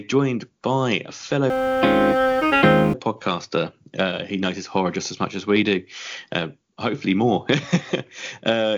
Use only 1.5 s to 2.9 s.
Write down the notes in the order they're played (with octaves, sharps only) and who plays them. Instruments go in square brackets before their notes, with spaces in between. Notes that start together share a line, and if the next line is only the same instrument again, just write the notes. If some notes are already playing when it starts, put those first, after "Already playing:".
Already playing: [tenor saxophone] C4
[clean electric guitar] D#2 D#3 G#3 C#4 F4
[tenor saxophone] D#4
C#4
[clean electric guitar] D#2 D#3 G#3 C#4 F4 [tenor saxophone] C4